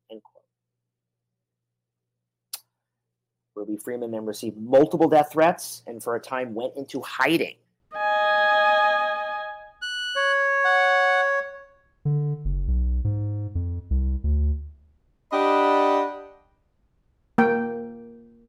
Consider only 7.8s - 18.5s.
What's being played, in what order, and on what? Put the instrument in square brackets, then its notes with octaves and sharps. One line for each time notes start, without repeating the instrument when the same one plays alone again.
[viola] D#5 G#5
[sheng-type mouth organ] F#6
[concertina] C#5
[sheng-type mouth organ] F#5
[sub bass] D3
F#1
B1
G#2
F2
C2
D2
[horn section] D4 G4 D5 D#5 F#5 B5
[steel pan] A#3 G5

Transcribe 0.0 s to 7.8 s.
End quote. Ruby Freeman then received multiple death threats and for a time went into hiding.